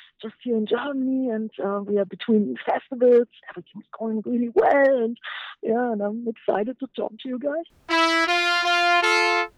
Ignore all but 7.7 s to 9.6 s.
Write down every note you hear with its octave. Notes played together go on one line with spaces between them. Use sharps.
E4
F4
F4
F4 A4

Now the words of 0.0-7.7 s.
just here in Germany, and uh, we are between festivals. Everything's going really well, and yeah, and I'm excited to talk to you guys.